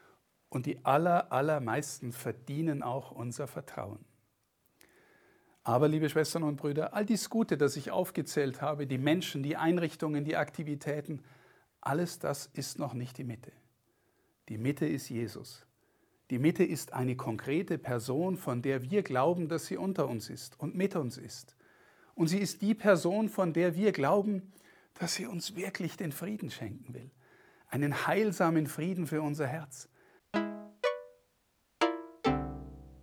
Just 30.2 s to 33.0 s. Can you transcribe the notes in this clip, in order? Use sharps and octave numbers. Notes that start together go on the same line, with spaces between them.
G#3 E4
B4 D5 C#6
E4 F4 A#4 D5 F5
C2 D3 C4 G4 A4